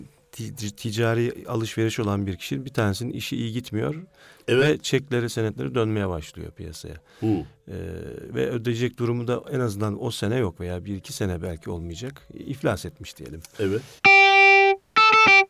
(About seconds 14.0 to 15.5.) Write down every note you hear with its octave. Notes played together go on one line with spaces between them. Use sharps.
G4
A4
A4
G4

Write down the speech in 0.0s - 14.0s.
ti- ticari alışveriş olan bir kişi bir tanesinin işi iyi gitmiyor Evet. ve çekleri senetleri dönmeye başlıyor piyasaya. Hı. E, ve ödeyecek durumu da en azından o sene yok veya bir iki sene belki olmayacak. İflas etmiş diyelim. Evet.